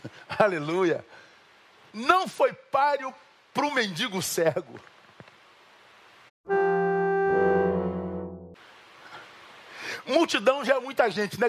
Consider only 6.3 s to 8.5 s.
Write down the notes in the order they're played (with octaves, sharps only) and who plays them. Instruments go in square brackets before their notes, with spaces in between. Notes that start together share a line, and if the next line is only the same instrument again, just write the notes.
[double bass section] F3 [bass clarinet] G4
[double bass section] F2 E3 F#3